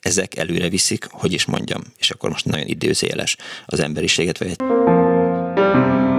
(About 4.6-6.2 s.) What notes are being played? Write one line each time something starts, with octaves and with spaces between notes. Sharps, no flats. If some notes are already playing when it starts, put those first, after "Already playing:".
Already playing: C4
A#3
F3
G3
C3